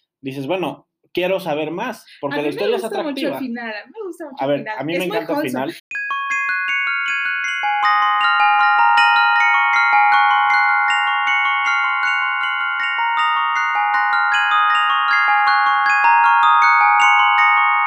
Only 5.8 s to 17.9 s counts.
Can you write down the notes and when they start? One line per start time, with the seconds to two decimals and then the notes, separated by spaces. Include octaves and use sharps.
5.91 G#6 D#7
6.11 C#6
6.30 G#6 C7 D#7
6.49 F#6
6.68 C#7 F7
6.87 F6
7.06 G#6 D#7 F#7
7.25 F#6
7.44 C7 F#7
7.63 G#5
7.83 C6 D#6 A#6
8.02 C6
8.21 F6 A#6 F7
8.40 G#5
8.59 C6 F6 A#6
8.79 A#5
8.97 F6 A#6 D#7 F#7
9.16 F6
9.36 A#6 C#7
9.54 C#6
9.73 F6 C7
9.93 G#5
10.12 C#6 F#6
10.31 C6
10.50 F#6 C7
10.69 F6
10.88 A#6 F7
11.07 C#6
11.27 F#6 C#7 F#7
11.45 C#6
11.65 F6 C7 F7
11.84 C6
12.03 F#6 C#7 F7
12.22 C6
12.41 F6 C7 F#7
12.61 F6
12.80 A#6 C#7 F7
12.98 A#5
13.17 D#6 A#6 F7
13.36 C#6
13.56 F#6 C7
13.75 G#5
13.94 C6 F#6 A#6
14.13 F6
14.32 G#6 D#7 F#7
14.51 D#6
14.70 A#6 F7
14.90 C#6
15.08 F6 G#6 C7
15.28 G#5
15.47 C#6 F#6
15.66 C#6
15.86 G#6 D#7
16.04 A#5
16.24 C#6 F6
16.43 D#6
16.62 F#6 C#7
16.81 G#5
17.00 C6 F#6 C#7 F7
17.19 C6
17.38 D#6 A#6 C#7
17.57 C#6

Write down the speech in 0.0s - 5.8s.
dices, bueno, quiero saber más, porque la historia es atractiva. Mucho el final, me gusta mucho a ver, a mí me encanta el final.